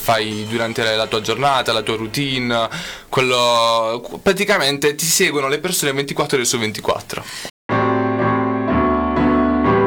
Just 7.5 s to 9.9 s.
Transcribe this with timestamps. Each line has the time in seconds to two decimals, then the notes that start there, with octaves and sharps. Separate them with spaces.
7.69 A2 F#3 C4 G4 D5
8.18 A2 F#3 C4 G4 D5
8.67 D2 D3 F#3 B3 E4
9.16 D2 D3 F#3 B3 E4
9.64 A2 G3 C4 G4 B4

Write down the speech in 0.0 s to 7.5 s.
fai durante la tua giornata, la tua routine, quello praticamente ti seguono le persone 24 ore su 24.